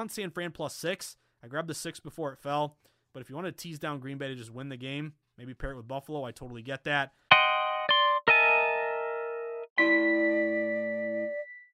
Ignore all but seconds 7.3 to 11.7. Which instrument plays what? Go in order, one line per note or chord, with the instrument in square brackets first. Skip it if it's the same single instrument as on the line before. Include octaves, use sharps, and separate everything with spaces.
[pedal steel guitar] D#5 F#5 G5 C6
D5 C6
A#4 D#5 E5 G#5 A5
[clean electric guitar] A2 E4 C6 [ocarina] D5 [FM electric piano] B6